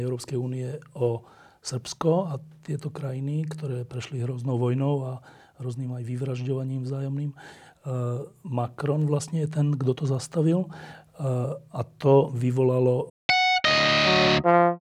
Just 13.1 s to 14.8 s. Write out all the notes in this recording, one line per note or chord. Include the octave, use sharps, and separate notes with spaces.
F#5
D2 D#5
F#3
F3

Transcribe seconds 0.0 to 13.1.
Európskej únie o Srbsko a tieto krajiny, ktoré prešli hroznou vojnou a hrozným aj vyvražďovaním vzájomným. E, Macron vlastne je ten, kto to zastavil e, a to vyvolalo